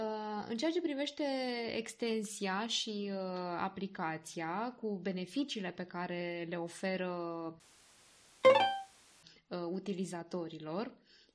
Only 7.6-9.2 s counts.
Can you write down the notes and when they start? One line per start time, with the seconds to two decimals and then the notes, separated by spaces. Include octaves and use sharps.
8.45 C5
8.50 C#5
8.55 A5
8.60 G5